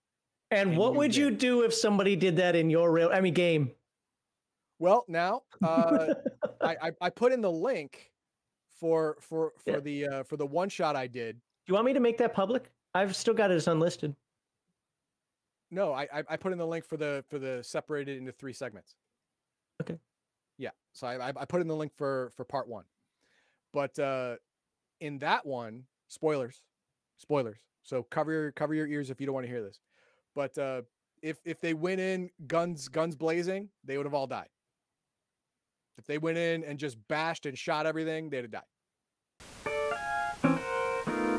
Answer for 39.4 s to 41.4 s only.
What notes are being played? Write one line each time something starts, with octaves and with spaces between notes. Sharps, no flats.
A4 D5
F5 G#5
E3 C4 C#4
A#4 C5 F#5
A3 B3 D#4 F4 A#4